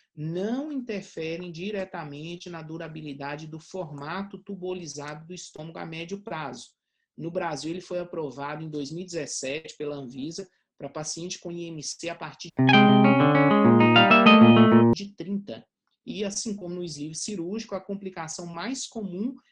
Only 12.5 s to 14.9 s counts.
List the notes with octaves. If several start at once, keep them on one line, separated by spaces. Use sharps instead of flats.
C3
G#5
G#3 G5
C3
C#4
D3
C#4
G#3
A#2
D#4
G3 F5
A#3 E5
A3 D#5
A#2
A3
A#2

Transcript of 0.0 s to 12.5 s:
não interferem diretamente na durabilidade do formato tubolizado do estômago a médio prazo. No Brasil, ele foi aprovado em 2017 pela Anvisa para paciente com IMC a partir